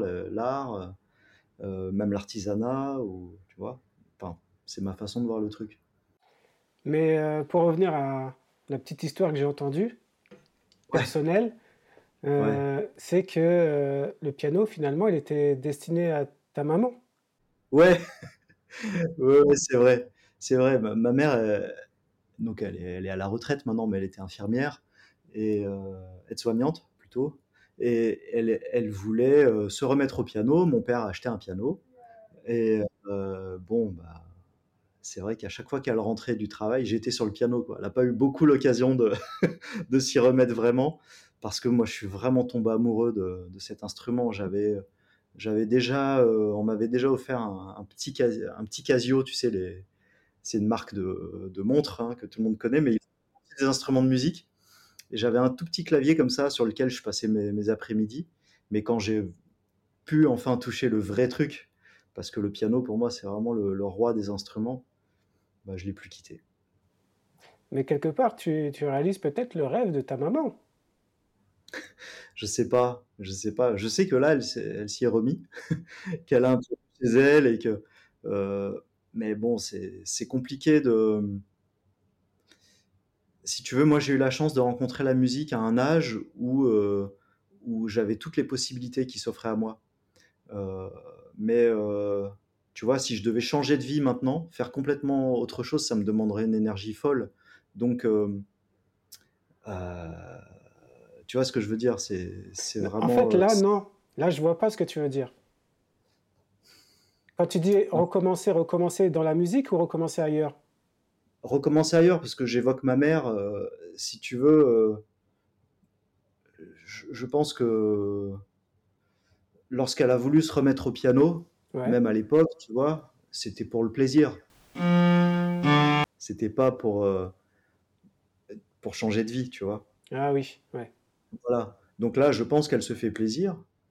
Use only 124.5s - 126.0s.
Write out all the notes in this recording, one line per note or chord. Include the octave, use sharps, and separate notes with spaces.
F3
D3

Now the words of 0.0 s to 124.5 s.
l'art, euh, même l'artisanat, ou tu vois. Enfin, c'est ma façon de voir le truc. Mais pour revenir à la petite histoire que j'ai entendue, personnelle, c'est que le piano, finalement, il était destiné à ta maman. Ouais, ouais, c'est vrai. C'est vrai. Ma, mère, donc elle est, elle est, à la retraite maintenant, mais elle était infirmière et euh, aide-soignante plutôt. Et elle, voulait euh, se remettre au piano. Mon père a acheté un piano. Et euh, bon, bah, c'est vrai qu'à chaque fois qu'elle rentrait du travail, j'étais sur le piano. Quoi. Elle n'a pas eu beaucoup l'occasion de, s'y remettre vraiment, parce que moi, je suis vraiment tombé amoureux de, cet instrument. J'avais, déjà, euh, on m'avait déjà offert un petit Casio, tu sais, les, c'est une marque de, de montre hein, que tout le monde connaît, mais des instruments de musique. Et j'avais un tout petit clavier comme ça sur lequel je passais mes, mes après-midi. Mais quand j'ai pu enfin toucher le vrai truc, parce que le piano pour moi c'est vraiment le, le, roi des instruments, bah, je l'ai plus quitté. Mais quelque part, tu, tu réalises peut-être le rêve de ta maman. je sais pas, je sais pas. Je sais que là, elle, elle s'y est remis, qu'elle a un peu chez elle et que. Euh, mais bon, c'est compliqué de si tu veux, moi j'ai eu la chance de rencontrer la musique à un âge où, euh, où j'avais toutes les possibilités qui s'offraient à moi. Euh, mais euh, tu vois, si je devais changer de vie maintenant, faire complètement autre chose, ça me demanderait une énergie folle. Donc, tu vois ce que je veux dire C'est vraiment. En fait, là, non. Là, je vois pas ce que tu veux dire. Quand tu dis recommencer, recommencer dans la musique ou recommencer ailleurs? Recommencer ailleurs parce que j'évoque ma mère. Euh, si tu veux, euh, je, je, pense que lorsqu'elle a voulu se remettre au piano, ouais. même à l'époque, tu vois, c'était pour le plaisir.